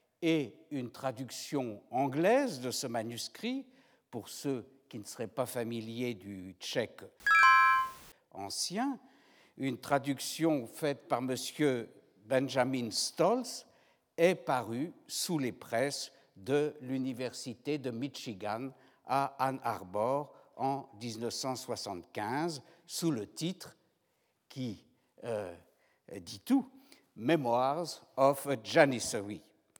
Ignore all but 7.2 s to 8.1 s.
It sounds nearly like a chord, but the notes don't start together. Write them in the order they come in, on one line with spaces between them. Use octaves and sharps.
G#6 E6 D7 G6 C6